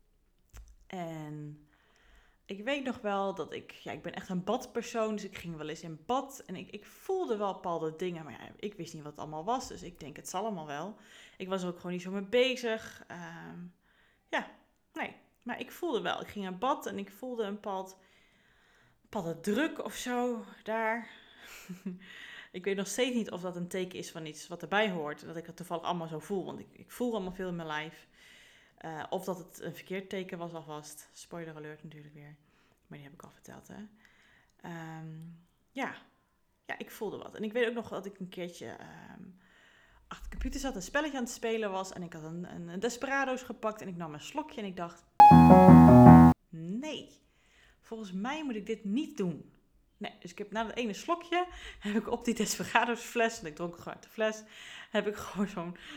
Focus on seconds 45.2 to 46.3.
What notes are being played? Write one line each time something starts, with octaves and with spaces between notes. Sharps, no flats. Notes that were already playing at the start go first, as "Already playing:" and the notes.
Already playing: G#5
E2
F#3
E2
B2
E2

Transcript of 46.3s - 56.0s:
nee, volgens mij moet ik dit niet doen. Nee, dus ik heb na dat ene slokje, heb ik op die Desperados fles, en ik dronk gewoon uit de fles, heb ik gewoon zo'n